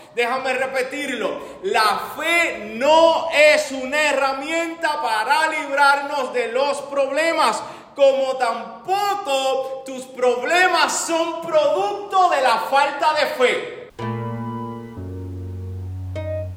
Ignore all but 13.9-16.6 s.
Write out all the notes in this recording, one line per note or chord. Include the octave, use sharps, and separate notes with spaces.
A#2 A3 B5
F#2
D#4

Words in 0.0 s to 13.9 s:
Déjame repetirlo. La fe no es una herramienta para librarnos de los problemas, como tampoco tus problemas son producto de la falta de fe.